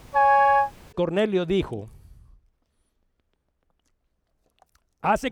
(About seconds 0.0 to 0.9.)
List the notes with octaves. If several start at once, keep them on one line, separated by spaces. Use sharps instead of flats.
C#5 G#5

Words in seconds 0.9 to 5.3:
Cornelio dijo, hace